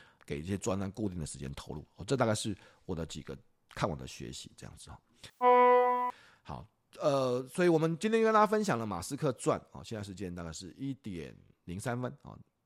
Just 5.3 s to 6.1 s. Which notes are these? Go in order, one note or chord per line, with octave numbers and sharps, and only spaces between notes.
B3